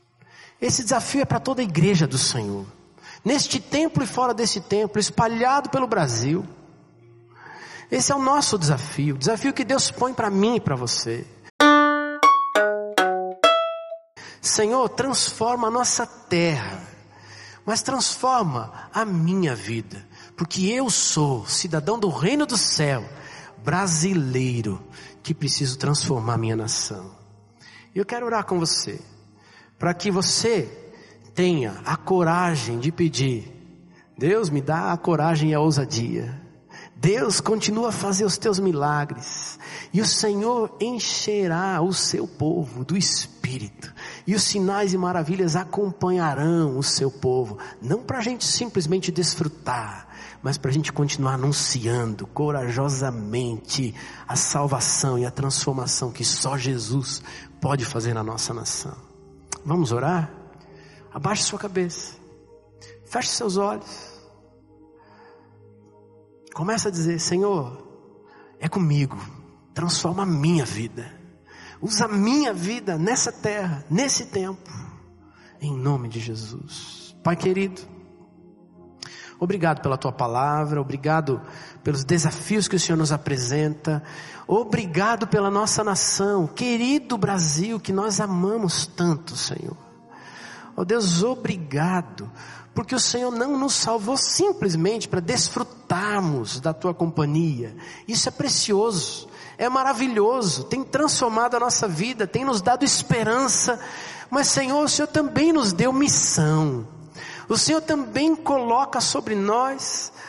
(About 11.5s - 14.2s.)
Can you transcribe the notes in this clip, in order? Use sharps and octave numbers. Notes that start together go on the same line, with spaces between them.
D4
C#6
G#3
F#3
E5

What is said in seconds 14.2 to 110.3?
Senhor, transforma a nossa terra mas transforma a minha vida, porque eu sou cidadão do reino do céu, brasileiro, que preciso transformar a minha nação. E eu quero orar com você, para que você tenha a coragem de pedir, Deus me dá a coragem e a ousadia. Deus continua a fazer os teus milagres. E o Senhor encherá o seu povo do Espírito. E os sinais e maravilhas acompanharão o seu povo. Não para a gente simplesmente desfrutar, mas para a gente continuar anunciando corajosamente a salvação e a transformação que só Jesus pode fazer na nossa nação. Vamos orar? Abaixe sua cabeça. Feche seus olhos. Começa a dizer: Senhor, é comigo transforma a minha vida. Usa a minha vida nessa terra, nesse tempo. Em nome de Jesus. Pai querido, obrigado pela tua palavra, obrigado pelos desafios que o Senhor nos apresenta, obrigado pela nossa nação, querido Brasil, que nós amamos tanto, Senhor. Oh Deus, obrigado, porque o Senhor não nos salvou simplesmente para desfrutarmos da tua companhia. Isso é precioso é maravilhoso, tem transformado a nossa vida, tem nos dado esperança, mas Senhor, o Senhor também nos deu missão, o Senhor também coloca sobre nós,